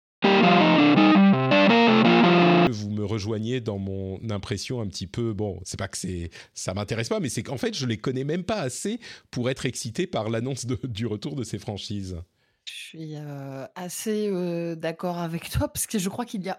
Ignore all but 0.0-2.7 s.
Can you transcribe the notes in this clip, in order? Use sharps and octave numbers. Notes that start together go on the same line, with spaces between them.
G3 A#3 G4
F3 G3 F4
F2 D#4
C3 D4
G3 D#4
G3
C3
G3 D4 D5
C3 A#3 A#4
C3 A3 A4
F3 A#3 F4
F3 G3 F4
D3